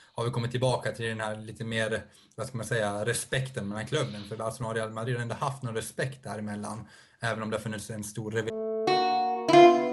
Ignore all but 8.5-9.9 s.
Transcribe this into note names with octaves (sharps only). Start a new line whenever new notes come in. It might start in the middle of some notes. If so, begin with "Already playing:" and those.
Already playing: A3
A#3 F#4
E4
B3 F4